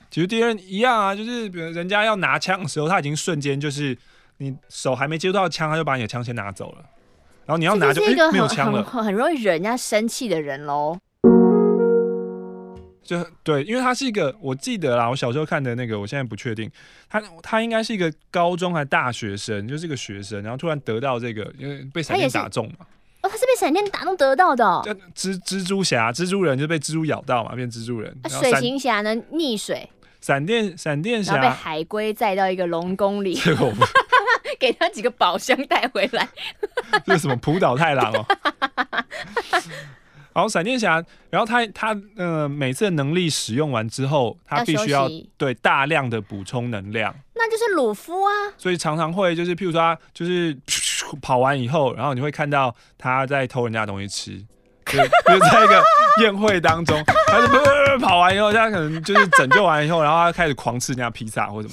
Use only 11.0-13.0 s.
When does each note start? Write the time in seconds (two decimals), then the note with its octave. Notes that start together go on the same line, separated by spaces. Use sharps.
11.24 F#3 A#3 F#4
11.42 F#4
11.51 G#4
11.78 A#4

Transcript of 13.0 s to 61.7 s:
就对，因为他是一个，我记得啦，我小时候看的那个，我现在不确定，他他应该是一个高中还大学生，就是一个学生，然后突然得到这个，因为被闪电打中嘛。哦，他是被闪电打中得到的、哦。蜘蜘蛛侠、蜘蛛人就被蜘蛛咬到嘛，变蜘蛛人。啊、水行侠呢？溺水。闪电闪电侠被海龟载到一个龙宫里，给他几个宝箱带回来。这是什么浦岛太郎哦？然后闪电侠，然后他他呃每次的能力使用完之后，他必须要对大量的补充能量。那就是鲁夫啊。所以常常会就是譬如说他就是跑完以后，然后你会看到他在偷人家东西吃。就 就是在一个宴会当中，他就、呃、跑完以后，他可能就是拯救完以后，然后他开始狂吃人家披萨或什么。